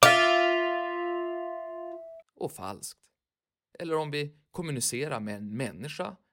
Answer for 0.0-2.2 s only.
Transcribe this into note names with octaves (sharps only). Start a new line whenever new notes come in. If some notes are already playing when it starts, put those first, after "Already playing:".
F4 E5 D6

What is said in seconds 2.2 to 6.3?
och falskt eller om vi kommunicerar med en människa